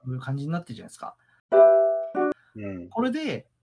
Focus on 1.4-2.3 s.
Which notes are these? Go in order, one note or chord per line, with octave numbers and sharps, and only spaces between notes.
G4 B4 E5
D4 F#4